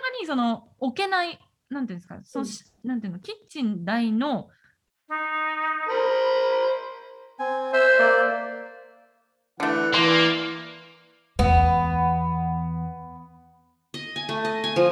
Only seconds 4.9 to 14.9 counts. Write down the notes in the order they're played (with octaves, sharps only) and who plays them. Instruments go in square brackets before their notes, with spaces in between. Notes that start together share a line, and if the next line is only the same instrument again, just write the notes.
[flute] D#4
[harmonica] A#4 C5 [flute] B5
[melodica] C4 G#5
[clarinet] C5 [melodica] E5 E6
[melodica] A#3 D5
[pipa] D3 A3 [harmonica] E3 F#5
[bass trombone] E3 [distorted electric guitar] A#3 [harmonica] D5 [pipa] C6
[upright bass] E2 [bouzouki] B3
[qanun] D#5
G#5
A3
D#5
G#5
F3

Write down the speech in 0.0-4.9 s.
にその置けない、なんていうんですか、そのしなんていうの、キッチン台の